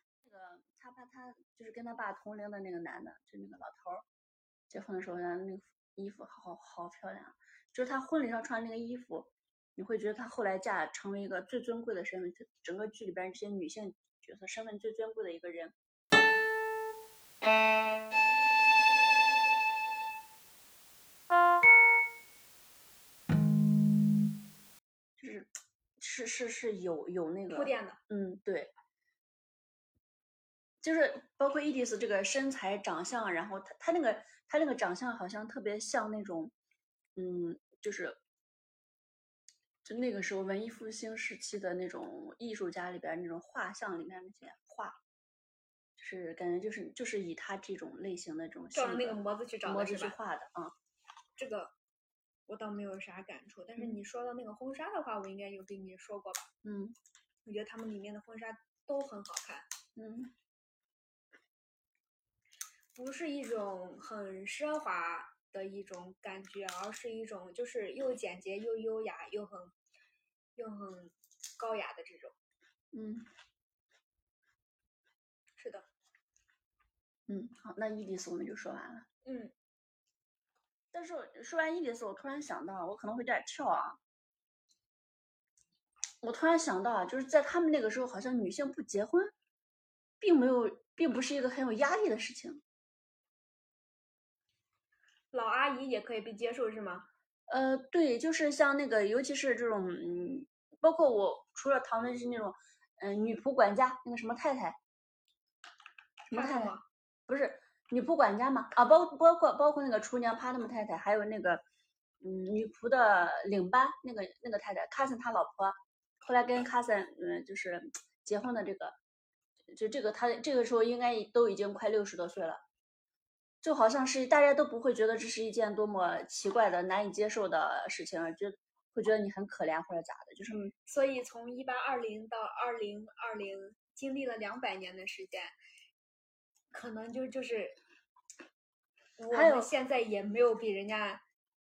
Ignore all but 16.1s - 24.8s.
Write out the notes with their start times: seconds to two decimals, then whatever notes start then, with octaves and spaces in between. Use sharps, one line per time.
16.12 A4
17.43 A3
18.13 A5
21.31 F4
21.63 A#4 C#7
23.29 D#3 G#3